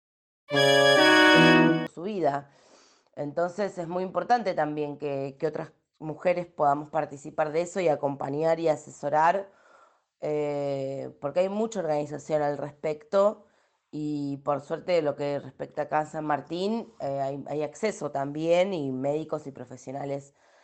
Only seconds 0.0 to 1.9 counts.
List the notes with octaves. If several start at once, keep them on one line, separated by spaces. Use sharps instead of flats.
C#3 D5 G#6
D#4 F#4
E3 B3